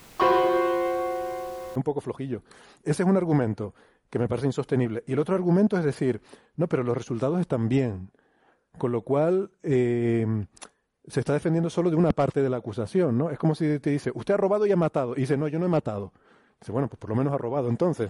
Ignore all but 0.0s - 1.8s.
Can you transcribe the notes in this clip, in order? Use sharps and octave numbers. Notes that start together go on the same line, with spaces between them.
F4 F#4 C5 B5 C#6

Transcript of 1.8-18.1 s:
un poco flojillo. Ese es un argumento que me parece insostenible. Y el otro argumento es decir, no, pero los resultados están bien, con lo cual eh, se está defendiendo solo de una parte de la acusación, ¿no? Es como si te dice, usted ha robado y ha matado, y dice, no, yo no he matado. Dice, bueno, pues por lo menos ha robado entonces,